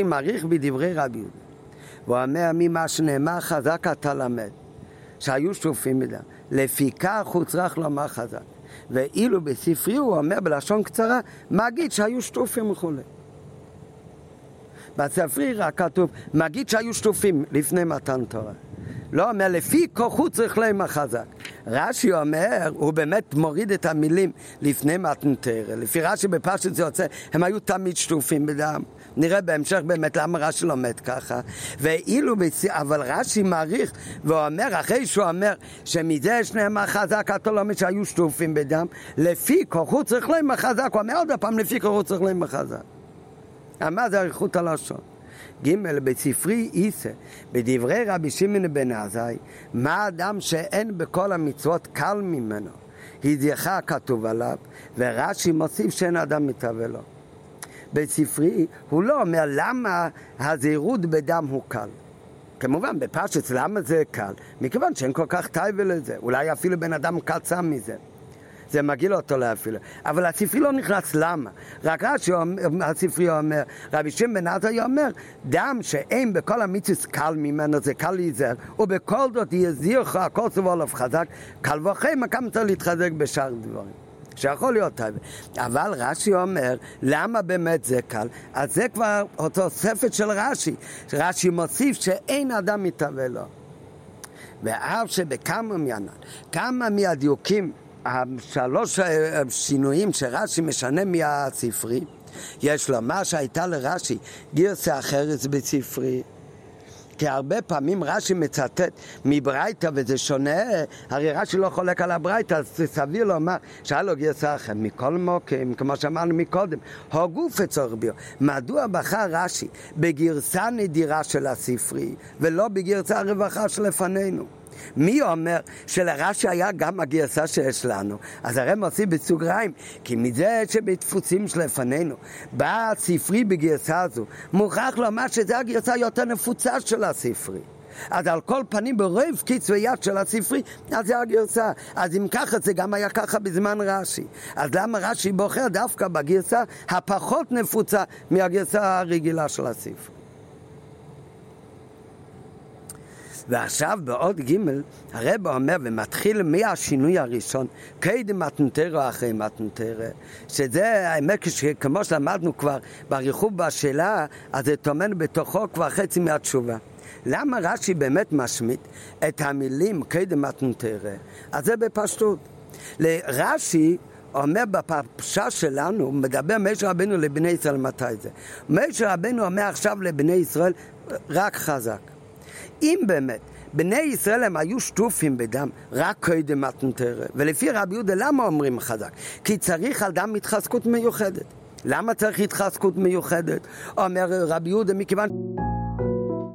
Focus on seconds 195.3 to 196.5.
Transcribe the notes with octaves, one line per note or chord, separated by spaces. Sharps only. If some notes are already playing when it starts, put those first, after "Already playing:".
Already playing: A#2 F#3
A#1 G#5
A#2 F#3 B4
E4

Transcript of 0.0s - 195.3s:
מעריך בדברי רבי יהודה. הוא אומר ממה שנאמר חזק אתה למד, שהיו שטופים מדם. לפיכך הוא צריך לומר חזק. ואילו בספרי הוא אומר בלשון קצרה, מגיד שהיו שטופים וכולי. בספרי רק כתוב, מגיד שהיו שטופים לפני מתן תורה. לא אומר, לפי כוחו צריך להם החזק. רש"י אומר, הוא באמת מוריד את המילים לפני מתן תורה. לפי רש"י בפשט זה יוצא, הם היו תמיד שטופים בדם. נראה בהמשך באמת למה רש"י לומד ככה. ואילו. אבל רש"י מעריך ואומר, אחרי שהוא אומר שמזה שניהם החזק התולמת שהיו שטופים בדם, לפי כוחו צריך להם החזק, הוא אומר עוד פעם, לפי כוחו צריך להם החזק. מה זה אריכות הלשון? ג' בספרי איסה, בדברי רבי שמעון בן עזאי, מה אדם שאין בכל המצוות קל ממנו? הידיעך כתוב עליו, ורש"י מוסיף שאין אדם מתהווה לו. בספרי הוא לא אומר למה הזהירות בדם הוא קל. כמובן, בפשט למה זה קל? מכיוון שאין כל כך טייבה לזה, אולי אפילו בן אדם קצר מזה. זה מגעיל אותו להפעיל. אבל הספרי לא נכנס, למה? רק רש"י, הספרי אומר, רבי שמעון בן עזריה אומר, דם שאין בכל המצווה קל ממנו, זה קל להיזהר, ובכל זאת יזירך הכל סבו עליו חזק, קל וחמא כמה צריך להתחזק בשאר דברים. שיכול להיות. אבל רש"י אומר, למה באמת זה קל? אז זה כבר תוספת של רש"י. רש"י מוסיף שאין אדם מתהווה לו. ואף שבכמה מענן, כמה מהדיוקים השלוש שינויים שרש"י משנה מהספרי, יש לומר שהייתה לרש"י גרסה אחרת בספרי. כי הרבה פעמים רש"י מצטט מברייתא וזה שונה, הרי רש"י לא חולק על הברייתא, אז סביר לומר שהיה לו גרסה אחרת. מכל מוקים, כמו שאמרנו מקודם, הגוף אצורך ביו. מדוע בחר רש"י בגרסה נדירה של הספרי ולא בגרסה הרווחה שלפנינו? מי אומר שלרש"י היה גם הגרסה שיש לנו? אז הרי מוסיף בסוגריים, כי מזה שבדפוסים שלפנינו בא הספרי בגרסה הזו, מוכרח לומר שזו הגרסה היותר נפוצה של הספרי. אז על כל פנים ברוב קצבי יד של הספרי, אז זה הגרסה. אז אם ככה זה גם היה ככה בזמן רש"י. אז למה רש"י בוחר דווקא בגרסה הפחות נפוצה מהגרסה הרגילה של הספרי? ועכשיו בעוד ג' הרב אומר ומתחיל מהשינוי הראשון קדם מתנתרא או אחרי מתנתרא שזה האמת כמו שלמדנו כבר בריחוב בשאלה אז זה טומן בתוכו כבר חצי מהתשובה למה רש"י באמת משמיט את המילים קדם מתנתרא? אז זה בפשטות לרש"י אומר בפרשה שלנו, מדבר משה רבנו לבני ישראל מתי זה. משה רבנו אומר עכשיו לבני ישראל רק חזק. אם באמת בני ישראל הם היו שטופים בדם רק קודם מתנתרא, ולפי רבי יהודה למה אומרים חזק? כי צריך על דם התחזקות מיוחדת. למה צריך התחזקות מיוחדת? אומר רבי יהודה מכיוון